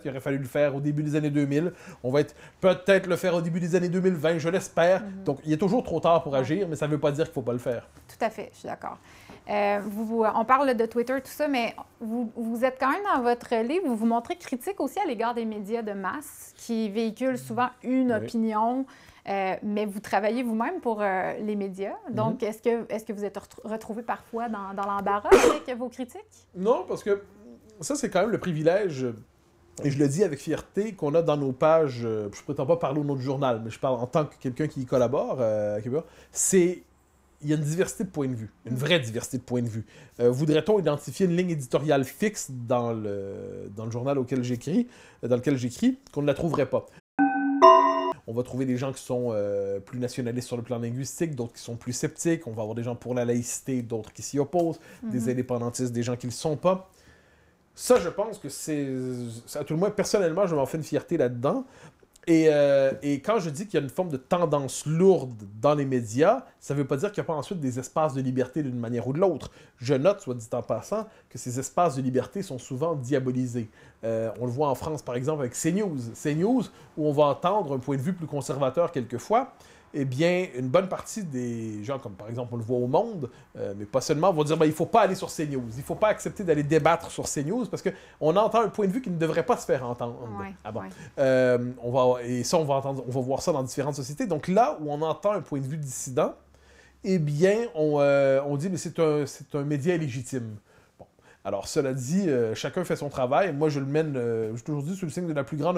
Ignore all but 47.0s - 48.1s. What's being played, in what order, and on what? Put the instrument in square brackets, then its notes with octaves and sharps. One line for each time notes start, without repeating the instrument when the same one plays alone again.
[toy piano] C#4
F#4 E5 B5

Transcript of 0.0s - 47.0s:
Il aurait fallu le faire au début des années 2000. On va peut-être le faire au début des années 2020, je l'espère. Mhm. Donc, il est toujours trop tard pour agir, mais ça ne veut pas dire qu'il ne faut pas le faire. Tout à fait, je suis d'accord. Euh, vous, on parle de Twitter, tout ça, mais vous, vous, êtes quand même dans votre livre, vous vous montrez critique aussi à l'égard des médias de masse qui véhiculent souvent une opinion, euh, mais vous travaillez vous-même pour euh, les médias. Donc, mhm. est-ce que, est que vous êtes retrouvé parfois dans, dans l'embarras avec vos critiques? Non, parce que ça, c'est quand même le privilège et je le dis avec fierté qu'on a dans nos pages, je ne prétends pas parler au nom du journal, mais je parle en tant que quelqu'un qui y collabore, c'est il y a une diversité de points de vue, une vraie diversité de points de vue. Euh, voudrait-on identifier une ligne éditoriale fixe dans le, dans le journal auquel j'écris, euh, dans lequel j'écris, qu'on ne la trouverait pas?